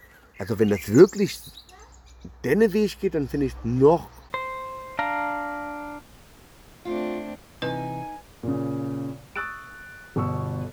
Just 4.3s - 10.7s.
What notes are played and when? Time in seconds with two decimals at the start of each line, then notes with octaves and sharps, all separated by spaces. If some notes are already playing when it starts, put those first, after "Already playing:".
4.34 C5
4.99 D4 F5 A#5
6.85 A3 C4 D4 F4
7.62 C3 E3 D#4 B4 G#5
8.43 A#2 C#3
9.36 C#6 D#6 E6 F#6 A6 D7
10.16 G1 B2 C#6 E6